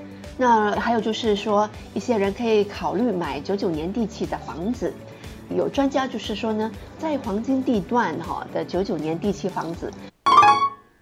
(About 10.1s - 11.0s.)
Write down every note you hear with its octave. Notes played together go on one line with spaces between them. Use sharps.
C#6
C6
D6
G#5
C#6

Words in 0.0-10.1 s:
那还有就是说，一些人可以考虑买九九年地契的房子，有专家就是说呢，在黄金地段哈的九九年地契房子，